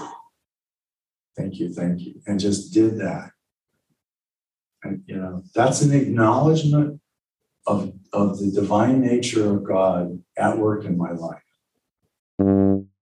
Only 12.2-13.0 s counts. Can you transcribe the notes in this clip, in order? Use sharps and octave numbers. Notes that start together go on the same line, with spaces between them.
G2